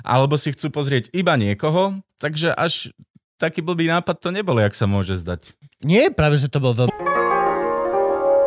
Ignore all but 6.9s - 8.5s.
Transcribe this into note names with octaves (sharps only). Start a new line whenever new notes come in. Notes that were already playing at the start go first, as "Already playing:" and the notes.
Already playing: G#4
F3
C#5
A#3 F4 D#5
F3 G4
G#3 D#4 F4
A#3
D#4
F4
G3 G4
C#4 F4
G#3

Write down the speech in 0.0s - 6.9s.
alebo si chcú pozrieť iba niekoho, takže až taký blbý nápad to nebolo, jak sa môže zdať. Nie, práve, že to bol veľmi...